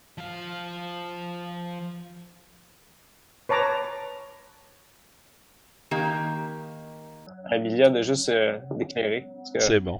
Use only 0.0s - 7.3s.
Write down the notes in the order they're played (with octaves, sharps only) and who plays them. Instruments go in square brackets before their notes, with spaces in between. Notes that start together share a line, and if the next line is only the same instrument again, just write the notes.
[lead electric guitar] F3 F5
[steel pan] B4 C#5 A5 A#5 D6
[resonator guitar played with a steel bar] D#3 A#3 G4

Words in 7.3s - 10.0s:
à Emilia de juste euh, d'éclairer. Parce que- C'est bon.